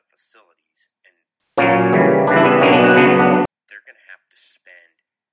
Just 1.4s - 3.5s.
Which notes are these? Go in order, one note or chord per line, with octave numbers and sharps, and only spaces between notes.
A#2 F#3 A#3 C#4
C#3 E3 G3
C#3 E3 G3 D4
E4
B3 D4
B2 F#3 A#3 C#4
B3 D4
D4 F#4
C#3 F#3 B3
B3
B3 D4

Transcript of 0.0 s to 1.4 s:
the facilities. And